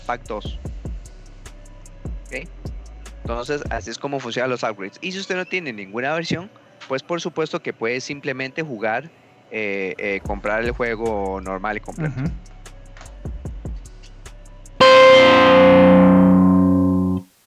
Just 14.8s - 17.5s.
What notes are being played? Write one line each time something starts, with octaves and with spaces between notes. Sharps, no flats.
F#2 C5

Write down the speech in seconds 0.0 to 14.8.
Pack 2. Entonces, así es como funcionan los upgrades. Y si usted no tiene ninguna versión, pues por supuesto que puede simplemente jugar, eh, eh, comprar el juego normal y completo.